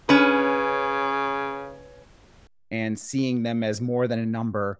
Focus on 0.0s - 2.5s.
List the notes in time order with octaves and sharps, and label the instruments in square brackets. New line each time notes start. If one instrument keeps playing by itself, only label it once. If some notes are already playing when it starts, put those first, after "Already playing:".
[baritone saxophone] C#3 [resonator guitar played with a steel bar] C#4 B4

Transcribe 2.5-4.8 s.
and seeing them as more than a number.